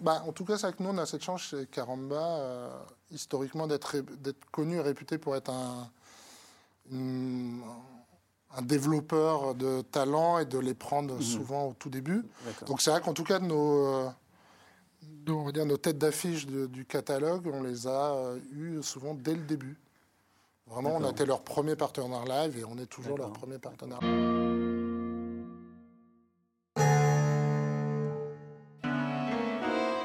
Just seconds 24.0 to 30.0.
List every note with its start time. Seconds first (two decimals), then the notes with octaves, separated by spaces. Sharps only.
24.01 F2 A#3 F4 D#5
26.77 D2 D3 G#4
28.84 D3 B3 C#4 E5
29.27 A3 A#3
29.61 A#3 D#4 E4 F#4 C5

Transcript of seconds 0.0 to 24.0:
Bah, en tout cas, c'est avec nous, on a cette chance chez Caramba, euh, historiquement, d'être connu et réputé pour être un, un développeur de talent et de les prendre mhm. souvent au tout début. Donc c'est vrai qu'en tout cas, nos, euh, on va dire, nos têtes d'affiche du catalogue, on les a euh, eues souvent dès le début. Vraiment, on a été leur premier partenaire live et on est toujours leur premier partenaire